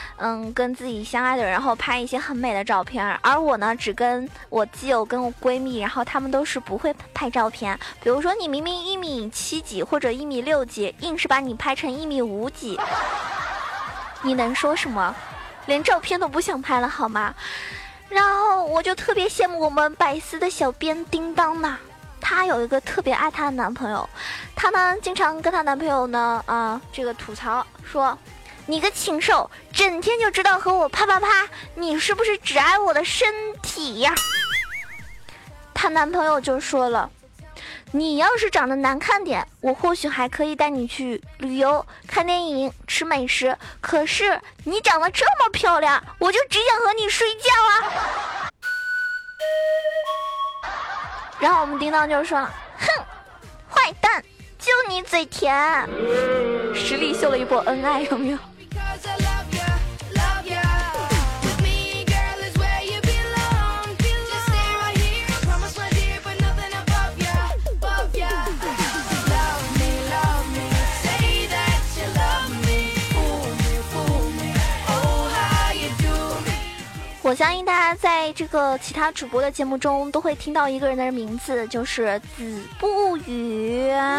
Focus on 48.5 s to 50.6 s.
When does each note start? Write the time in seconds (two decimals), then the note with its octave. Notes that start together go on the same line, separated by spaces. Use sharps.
48.63 F#6
49.40 D#5
50.05 C#6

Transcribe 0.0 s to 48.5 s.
嗯跟自己相爱的人，然后拍一些很美的照片。而我呢，只跟我基友跟我闺蜜，然后他们都是不会拍照片。比如说你明明一米七几或者一米六几，硬是把你拍成一米五几，你能说什么？连照片都不想拍了好吗？然后我就特别羡慕我们百思的小编叮当呢，她有一个特别爱她的男朋友，她呢经常跟她男朋友呢啊这个吐槽说，你个禽兽，整天就知道和我啪啪啪，你是不是只爱我的身体呀？她男朋友就说了。你要是长得难看点，我或许还可以带你去旅游、看电影、吃美食。可是你长得这么漂亮，我就只想和你睡觉啊！